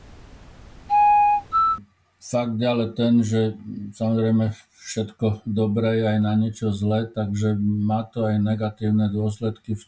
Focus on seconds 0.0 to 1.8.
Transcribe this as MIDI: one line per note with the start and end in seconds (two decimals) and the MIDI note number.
0.90 1.35 80
1.52 1.72 88